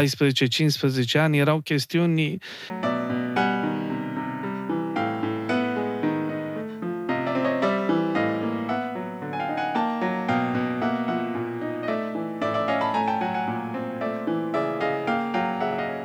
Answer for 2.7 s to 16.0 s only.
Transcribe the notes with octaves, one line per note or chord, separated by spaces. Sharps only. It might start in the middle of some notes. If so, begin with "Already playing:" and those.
Already playing: F#3 A3
B2 D5 E5
B2
G3 F#5 G#5
D#3
C3
C3
G3
E3
A2 F5 G5
A2
B3 E5 F#5
G#3
D#3
D#4
A3
F3
C3 D#5 F5
D5 E5
C4
C#5 D#5
G3 D5 E5
E3
A2 D#5 F5
A#3
B3 E5 F#5
F#3
D3
G#5
F5 G5
D#4
F#5 G#5
A#3 G5 A5
F#3
B2 F5 G5
B2
A#3 E5 F#5
F3 E5 F#5
A#2
D#4
D#5
A3 D5 E5
E3
A2 D5 E5
D5 E5
C#4 D#5 F5
A5 B5
A3 G#5 A#5
G5 A5
F#3 F#5 G#5
F#5 G#5
A#2
C4
A3 D5 E5
E3
C#3 D5 E5
C#3 D#5 F5
A#3 F5 G5
F#3 F5 G5
C#3 E5 F#5
E5
D#5 F5
C#4